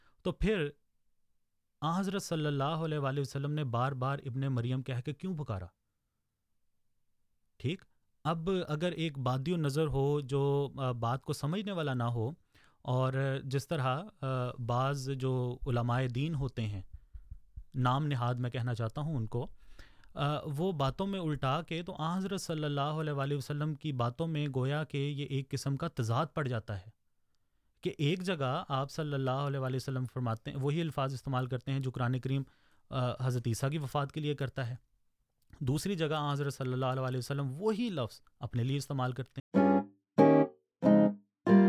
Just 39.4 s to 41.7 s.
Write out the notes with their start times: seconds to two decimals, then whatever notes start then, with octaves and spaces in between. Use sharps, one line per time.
39.54 G2 G3 C#4 F4 G#4
40.18 D#3 A#3 C#4 G4
40.82 F2 C#3 G#3 D#4
41.46 G3 A#3 F4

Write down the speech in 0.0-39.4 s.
تو پھر آ حضرت صلی اللہ علیہ وآلہ وسلم نے بار بار ابن مریم کہہ کے کیوں پکارا؟ ٹھیک؟ اب اگر ایک بادی و نظر ہو جو بات کو سمجھنے والا نہ ہو، اور جس طرح بعض جو علماء دین ہوتے ہیں، نام نہاد میں کہنا چاہتا ہوں ان کو وہ باتوں میں الٹا کے تو آ حضرت صلی اللہ علیہ وآلہ وسلم کی باتوں میں گویا کہ یہ ایک قسم کا تضاد پڑ جاتا ہے کہ ایک جگہ آپ صلی اللہ علیہ وآلہ وسلم فرماتے ہیں، وہی الفاظ استعمال کرتے ہیں جو قرآن کریم حضرت عیسیٰ کی وفات کے لیے کرتا ہے۔ دوسری جگہ آ حضرت صلی اللہ علیہ وآلہ وسلم وہی لفظ اپنے لیے استعمال کرتے